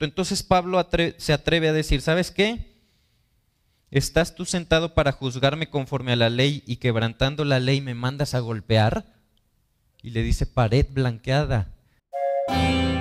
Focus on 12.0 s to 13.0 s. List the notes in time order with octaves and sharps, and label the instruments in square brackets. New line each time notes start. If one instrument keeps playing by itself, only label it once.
[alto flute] C#5 [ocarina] F5
[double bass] E2 A2 [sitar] G3 E4 [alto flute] C4 [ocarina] G5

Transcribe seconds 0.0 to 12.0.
Entonces Pablo se atreve a decir, ¿sabes qué? ¿Estás tú sentado para juzgarme conforme a la ley y quebrantando la ley me mandas a golpear? Y le dice pared blanqueada.